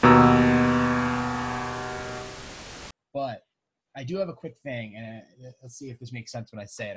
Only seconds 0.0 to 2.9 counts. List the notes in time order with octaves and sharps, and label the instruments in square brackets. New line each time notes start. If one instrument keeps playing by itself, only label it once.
[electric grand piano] D#2 B2 B3 A#5 E6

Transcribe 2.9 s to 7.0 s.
But I do have a quick thing, and uh, let's see if this makes sense when I say it.